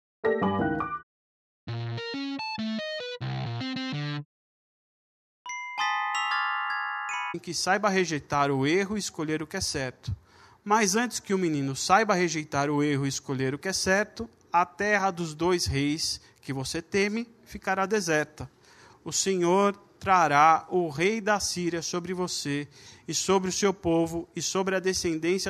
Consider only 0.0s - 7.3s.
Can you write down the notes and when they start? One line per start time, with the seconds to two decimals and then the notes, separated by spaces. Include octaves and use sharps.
0.24 A3 A#3 G4 A4 D5 A#6
0.41 G2 G3 G#5 B5 D6 F#7
0.59 C#2 D#3 E4 F5 G5 F#6
0.80 D6
1.68 A#2
1.97 A#4
2.14 C#4
2.39 A5
2.59 A3
2.79 D#5
3.00 B4
3.21 C2
3.46 A#2
3.61 C4
3.76 C4
3.93 D3
5.46 B5 C7
5.78 G#5 A5 C6 D#6 A6 B6
6.15 C#6 E6 B6 F7
6.31 C6 D6 F6 G#6 A6
6.70 G#6
7.09 B5 C#7 D#7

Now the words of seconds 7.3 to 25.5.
em que saiba rejeitar o erro e escolher o que é certo. Mas antes que o menino saiba rejeitar o erro e escolher o que é certo, a terra dos dois reis que você teme ficará deserta. O Senhor trará o rei da Síria sobre você e sobre o seu povo e sobre a descendência